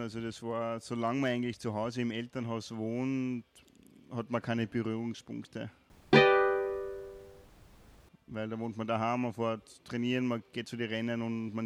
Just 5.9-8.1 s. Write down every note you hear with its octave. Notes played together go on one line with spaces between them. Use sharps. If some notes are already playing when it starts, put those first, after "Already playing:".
G4 B4 D5 D#5